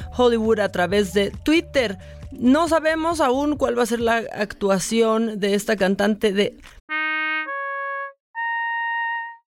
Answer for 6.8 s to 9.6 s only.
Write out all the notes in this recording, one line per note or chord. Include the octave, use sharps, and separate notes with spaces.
D#4
C#5
A#5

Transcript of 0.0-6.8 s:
Hollywood a través de Twitter. No sabemos aún cuál va a ser la actuación de esta cantante de